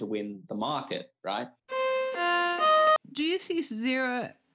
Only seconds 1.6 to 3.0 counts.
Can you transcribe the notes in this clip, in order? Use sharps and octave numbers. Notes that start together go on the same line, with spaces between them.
C5
F4
D#5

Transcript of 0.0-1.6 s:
win the market, right?